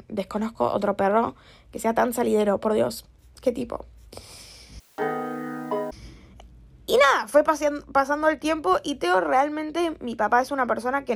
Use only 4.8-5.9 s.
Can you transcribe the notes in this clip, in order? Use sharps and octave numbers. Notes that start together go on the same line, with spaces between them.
D#3 B3 G#4 A4
G#4 D#5 B5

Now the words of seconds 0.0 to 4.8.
Desconozco otro perro que sea tan salidero, por Dios. ¿Qué tipo?